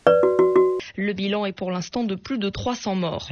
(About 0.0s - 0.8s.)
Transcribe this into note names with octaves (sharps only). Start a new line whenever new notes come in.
B4 D5
F#4
F#4
F#4